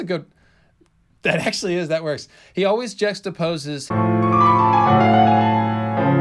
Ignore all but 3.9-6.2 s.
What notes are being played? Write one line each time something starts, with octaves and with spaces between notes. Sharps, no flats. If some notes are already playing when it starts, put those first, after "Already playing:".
Already playing: A2 F3 C#6
C#6
D6
B5
C#6
A5
G#5
A2 F#3 F#5
F5
F#5
G#5
A5
C#3 F3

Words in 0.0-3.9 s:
good. That actually is. That works. He always juxtaposes